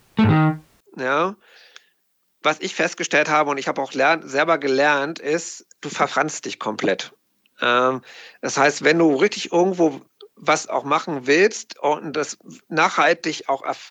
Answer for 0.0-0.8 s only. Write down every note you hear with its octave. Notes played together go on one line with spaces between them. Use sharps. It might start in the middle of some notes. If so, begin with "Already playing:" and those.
A3
G#2
D#3